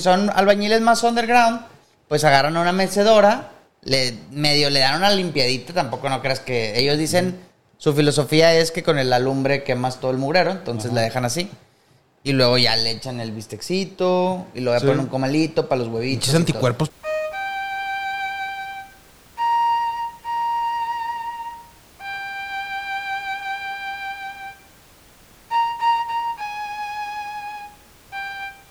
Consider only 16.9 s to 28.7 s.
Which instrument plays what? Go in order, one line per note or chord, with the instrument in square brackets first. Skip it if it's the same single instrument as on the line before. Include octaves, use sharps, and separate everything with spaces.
[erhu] D#5
G5
A#5
A#5
G5
A#5
A#5
A#5
G#5
G5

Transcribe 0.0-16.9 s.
son albañiles más underground, pues agarran una mecedora, le, medio le dan una limpiadita. Tampoco no creas que ellos dicen, su filosofía es que con el alumbre quemas todo el mugrero, entonces la dejan así. Y luego ya le echan el bistecito. Y luego ya Sí. ponen un comalito para los huevitos. Pinches y anticuerpos